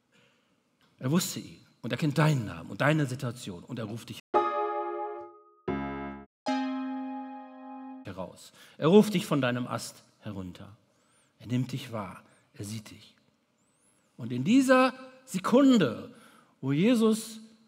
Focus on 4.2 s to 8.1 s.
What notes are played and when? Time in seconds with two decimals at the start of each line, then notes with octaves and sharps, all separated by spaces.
4.34 F4 G#4 D5 G#5 D#6
5.68 C#2
6.46 C4 D#5 G#5